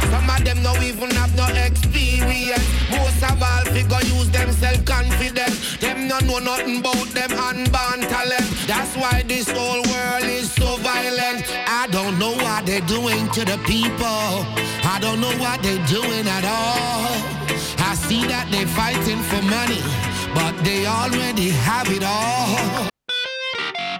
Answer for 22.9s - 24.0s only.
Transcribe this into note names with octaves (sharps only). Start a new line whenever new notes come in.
B4
C5
G4 A#4
F#3 F5